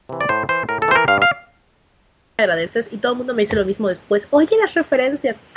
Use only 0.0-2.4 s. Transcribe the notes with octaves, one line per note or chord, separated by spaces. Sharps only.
C3 E3
D5
A2 C5
E3 C5
A2 A#4
A4
E3 C5
A#4
G2 F5
F5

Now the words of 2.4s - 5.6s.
agradeces. Y todo el mundo me dice lo mismo después. Oye, las referencias.